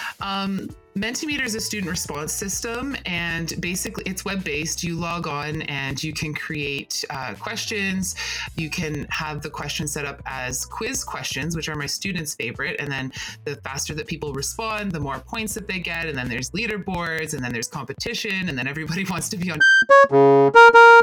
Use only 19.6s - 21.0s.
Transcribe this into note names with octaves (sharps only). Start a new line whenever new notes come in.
G6
C#5
C#3
A#4
A#4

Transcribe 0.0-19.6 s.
Um, Mentimeter is a student response system, and basically it's web based. You log on and you can create uh, questions. You can have the questions set up as quiz questions, which are my students' favorite. And then the faster that people respond, the more points that they get. And then there's leaderboards, and then there's competition, and then everybody wants to be on